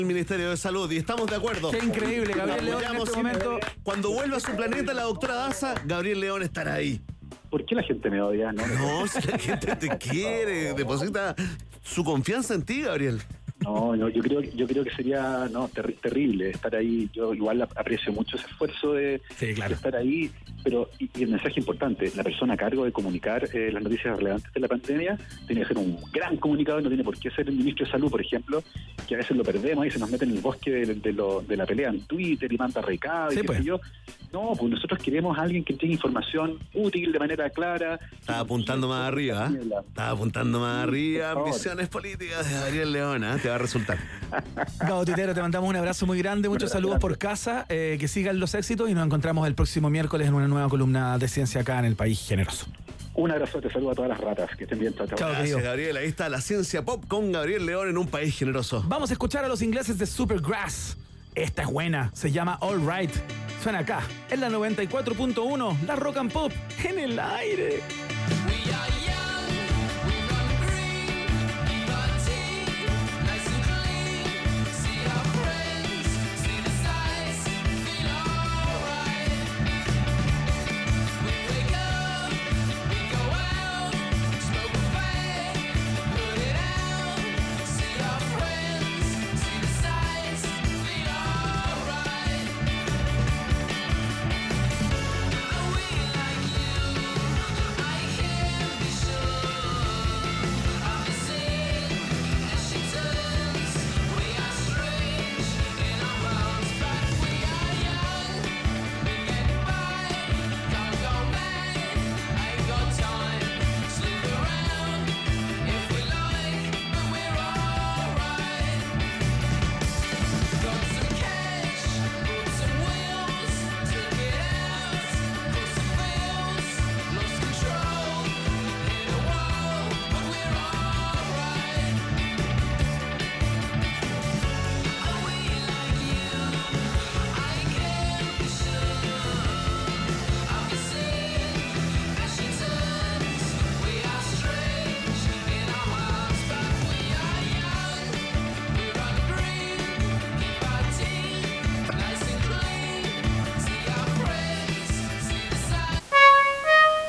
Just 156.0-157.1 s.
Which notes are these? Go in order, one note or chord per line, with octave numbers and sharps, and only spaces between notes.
C#5
D#5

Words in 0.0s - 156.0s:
el Ministerio de Salud. Y estamos de acuerdo. Qué increíble, Gabriel León en este momento. Cuando vuelva a su planeta la doctora Daza, Gabriel León estará ahí. ¿Por qué la gente me odia? No, No, si la gente te quiere, deposita su confianza en ti, Gabriel. No, no, yo creo, yo creo que sería no terri- terrible estar ahí. Yo igual ap- aprecio mucho ese esfuerzo de, de estar ahí, pero y, y el mensaje importante, la persona a cargo de comunicar eh, las noticias relevantes de la pandemia tiene que ser un gran comunicador, no tiene por qué ser el ministro de Salud, por ejemplo, que a veces lo perdemos y se nos mete en el bosque de, de lo- de la pelea en Twitter y manda recados y qué pues. sé yo. No, pues nosotros queremos a alguien que tenga información útil de manera clara. Estaba apuntando más arriba, ¿eh? Estaba apuntando más arriba. Ambiciones políticas de Gabriel León, ¿eh? Te va a resultar. Gabo Titero, te mandamos un abrazo muy grande, muchos saludos por casa, eh, que sigan los éxitos y nos encontramos el próximo miércoles en una nueva columna de ciencia acá en el País Generoso. Un abrazo, te saludo a todas las ratas, que estén bien. Chao, chao. Gracias, Gabriel. Ahí está la ciencia pop con Gabriel León en un país generoso. Vamos a escuchar a los ingleses de Supergrass. Esta es buena, se llama All Right. Suena acá, en la 94.1, la Rock and Pop, en el aire.